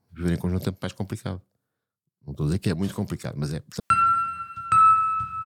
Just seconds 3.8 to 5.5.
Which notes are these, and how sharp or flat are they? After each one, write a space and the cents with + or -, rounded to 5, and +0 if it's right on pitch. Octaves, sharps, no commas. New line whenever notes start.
E6 +45
E6 -20